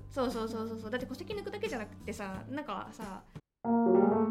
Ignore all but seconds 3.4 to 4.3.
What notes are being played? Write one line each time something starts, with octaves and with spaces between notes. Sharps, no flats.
A#3
F#3
G3
G#3
A3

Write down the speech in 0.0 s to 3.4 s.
そうそうそうそうそう。だって戸籍抜くだけじゃなくてさなんかさ